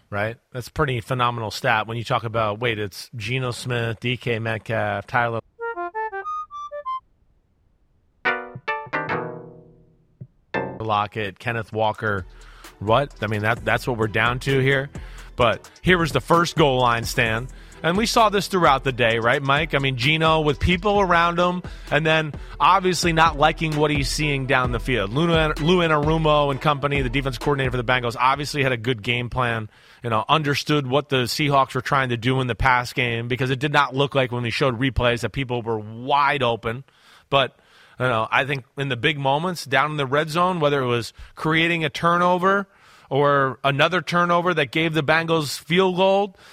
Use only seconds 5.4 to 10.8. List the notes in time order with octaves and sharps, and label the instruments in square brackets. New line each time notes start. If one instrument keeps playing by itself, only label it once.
[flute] A#4
F4
A4
G4
D#6
D6
D5
C6
[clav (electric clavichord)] B3 F#4 A#4 B4 D5 F5
A4 D5 A5
D#3 C4 D4 G4
B2 D#3 E3 A#3 A4
C2 F#2 C5 A5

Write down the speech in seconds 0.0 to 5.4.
Right? That's pretty phenomenal stat when you talk about, wait, it's Geno Smith, DK Metcalf, Tyler